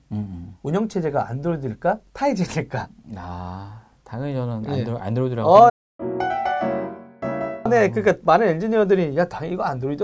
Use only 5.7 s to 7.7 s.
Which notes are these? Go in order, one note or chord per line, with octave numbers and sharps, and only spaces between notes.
B2 F#3 A#3 C#4 E4
F#5
E5 G5
D5 F#5
F#2 C#3 G3 A#3 E4 C#5 E5
C#3 G3 A#3 C#4 E4 C#5 E5
E5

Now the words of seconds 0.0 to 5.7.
음, 음. 운영 체제가 안드로이드일까 타이젠일까? 아, 당연히 저는 네. 안드로, 안드로이드라고. 어,